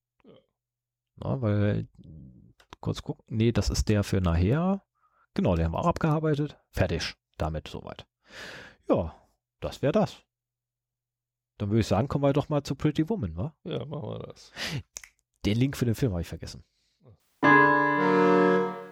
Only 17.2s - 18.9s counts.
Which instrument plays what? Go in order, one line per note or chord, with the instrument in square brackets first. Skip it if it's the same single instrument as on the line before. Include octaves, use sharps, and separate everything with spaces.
[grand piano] D3 D4 G#4 [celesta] B5 C6 G#6
[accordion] F#3 A#3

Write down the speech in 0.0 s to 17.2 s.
Ja. Na, weil, kurz gucken, nee, das ist der für nachher. Genau, den haben wir auch abgearbeitet. Fertig. Damit soweit. Ja, das wäre das. Dann würde ich sagen, kommen wir doch mal zu Pretty Woman, wa? Ja, machen wir das. Den Link für den Film habe ich vergessen.